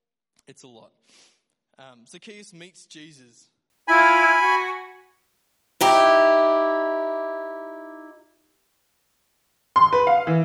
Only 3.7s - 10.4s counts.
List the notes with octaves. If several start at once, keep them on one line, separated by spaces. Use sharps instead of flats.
E4 F4 G#5 B5
F#4
D#4 E4 G4
C6
B4
F5
E3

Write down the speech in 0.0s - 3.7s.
It's a lot. Um, Zacchaeus meets Jesus,